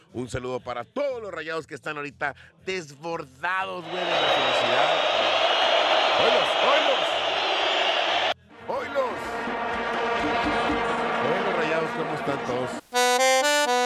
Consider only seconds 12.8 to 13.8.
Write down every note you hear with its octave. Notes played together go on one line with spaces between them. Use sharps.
B3
C4
D4
B3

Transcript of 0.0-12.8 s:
Un saludo para todos los Rayados que están ahorita desbordados, güey, de la felicidad. ¡Oilos, oilos! Están todos?